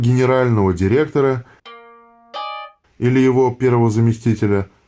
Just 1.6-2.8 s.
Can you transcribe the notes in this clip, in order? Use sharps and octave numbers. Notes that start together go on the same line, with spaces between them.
A#3
D5 D#5 G#5